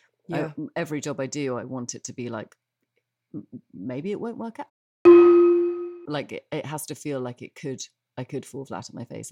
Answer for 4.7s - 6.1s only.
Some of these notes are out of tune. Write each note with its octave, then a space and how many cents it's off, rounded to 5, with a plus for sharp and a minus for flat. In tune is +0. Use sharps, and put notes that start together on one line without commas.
F4 -5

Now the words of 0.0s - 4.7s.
yeah. I, every job I do, I want it to be like maybe it won't work out.